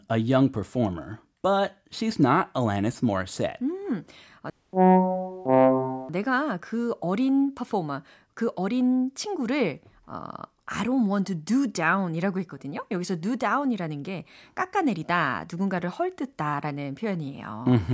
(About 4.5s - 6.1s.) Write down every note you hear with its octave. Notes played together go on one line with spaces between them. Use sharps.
F#3
C3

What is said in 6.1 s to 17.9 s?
내가 그 어린 퍼포머, 그 어린 친구를 어, I don't want to do down이라고 했거든요. 여기서 do down이라는 게 깎아내리다, 누군가를 헐뜯다 라는 표현이에요.